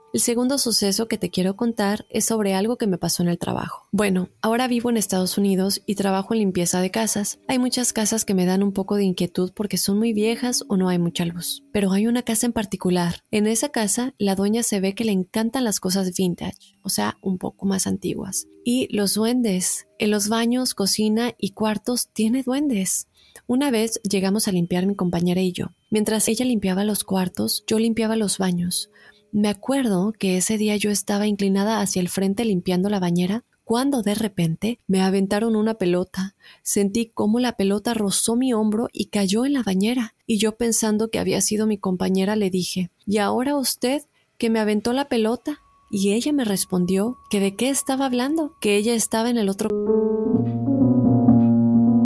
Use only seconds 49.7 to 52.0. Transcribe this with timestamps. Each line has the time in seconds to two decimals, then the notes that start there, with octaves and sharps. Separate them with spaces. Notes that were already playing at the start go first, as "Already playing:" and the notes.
Already playing: G#3
49.86 A3
50.25 B3
50.33 A#2 A#3
50.66 C#4
50.73 C4
50.80 B2 B3
51.04 A#2 A#3
51.27 A#2 A#3
51.74 A#3
51.86 B3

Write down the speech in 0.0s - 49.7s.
El segundo suceso que te quiero contar es sobre algo que me pasó en el trabajo. Bueno, ahora vivo en Estados Unidos y trabajo en limpieza de casas. Hay muchas casas que me dan un poco de inquietud porque son muy viejas o no hay mucha luz. Pero hay una casa en particular. En esa casa, la dueña se ve que le encantan las cosas vintage, o sea, un poco más antiguas. Y los duendes. En los baños, cocina y cuartos tiene duendes. Una vez llegamos a limpiar mi compañera y yo. Mientras ella limpiaba los cuartos, yo limpiaba los baños. Me acuerdo que ese día yo estaba inclinada hacia el frente limpiando la bañera cuando de repente me aventaron una pelota. Sentí cómo la pelota rozó mi hombro y cayó en la bañera. Y yo pensando que había sido mi compañera le dije, ¿y ahora usted que me aventó la pelota? Y ella me respondió que de qué estaba hablando, que ella estaba en el otro